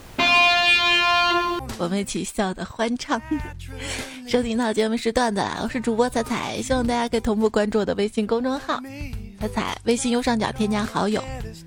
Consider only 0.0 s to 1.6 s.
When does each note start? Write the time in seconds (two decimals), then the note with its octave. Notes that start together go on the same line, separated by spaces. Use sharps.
0.19 F4